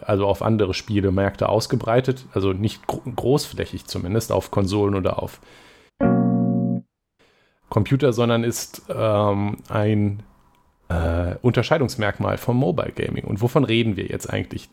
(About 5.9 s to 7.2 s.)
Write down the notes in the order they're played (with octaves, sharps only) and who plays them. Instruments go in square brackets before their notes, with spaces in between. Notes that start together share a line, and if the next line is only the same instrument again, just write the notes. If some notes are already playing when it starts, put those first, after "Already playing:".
[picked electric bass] B2 F#3 A#3 C#4